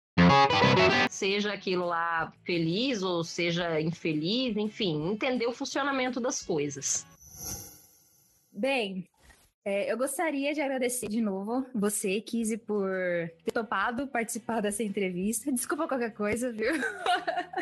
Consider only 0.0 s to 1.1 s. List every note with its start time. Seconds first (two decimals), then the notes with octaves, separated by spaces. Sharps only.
0.18 F2
0.29 G#4 C#5
0.50 G4 B4
0.62 C2 B4
0.77 F#3 E5
0.90 B3 G4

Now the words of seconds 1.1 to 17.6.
Seja aquilo lá feliz ou seja infeliz, enfim, entender o funcionamento das coisas. Bem, é, eu gostaria de agradecer de novo você, Kizzy, por ter topado participar dessa entrevista. Desculpa qualquer coisa, viu?